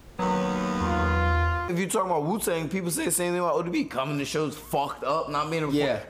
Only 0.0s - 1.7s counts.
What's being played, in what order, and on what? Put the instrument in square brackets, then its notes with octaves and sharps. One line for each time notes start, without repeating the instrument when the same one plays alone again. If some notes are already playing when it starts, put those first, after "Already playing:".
[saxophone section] D#2 B3 [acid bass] F#3
[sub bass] E2 [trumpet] F4